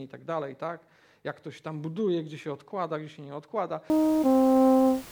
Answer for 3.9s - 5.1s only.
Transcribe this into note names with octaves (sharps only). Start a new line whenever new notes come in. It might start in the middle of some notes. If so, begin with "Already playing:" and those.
Already playing: D#4
C4